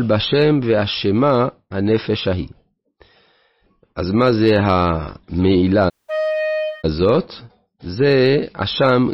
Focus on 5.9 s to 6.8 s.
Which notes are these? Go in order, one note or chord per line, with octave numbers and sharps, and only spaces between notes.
D#5